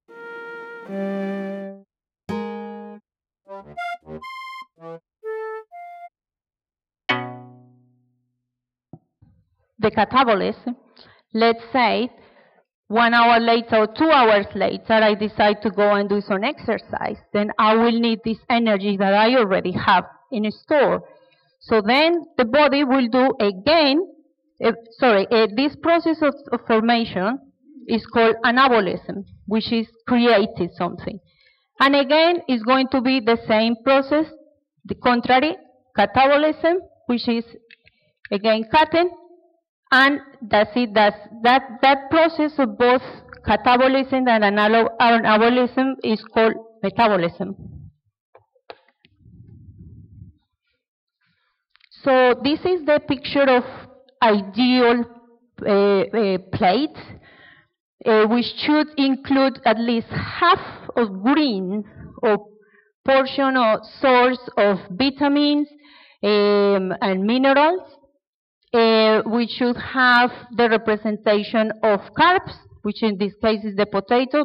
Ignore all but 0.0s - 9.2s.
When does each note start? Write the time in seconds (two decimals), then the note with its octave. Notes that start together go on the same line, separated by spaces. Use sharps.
0.13 A#4
0.88 G3 D5
2.29 G#3 A#4
3.47 G3
3.61 D2
3.77 F5
4.03 D#2
4.22 C6
4.79 E3
5.23 A4
5.72 F5
7.09 B2 B3 C#4 F#4 D#5 F#5